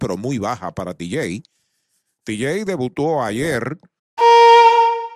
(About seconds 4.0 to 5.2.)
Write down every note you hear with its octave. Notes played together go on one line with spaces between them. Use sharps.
A#4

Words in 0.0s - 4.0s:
pero muy baja para TJ. TJ debutó ayer